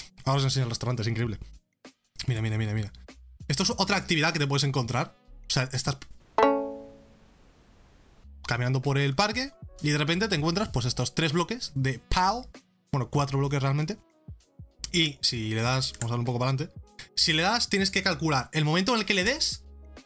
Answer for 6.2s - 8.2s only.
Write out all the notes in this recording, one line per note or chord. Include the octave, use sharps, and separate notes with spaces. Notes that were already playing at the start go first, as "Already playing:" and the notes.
A3 C#4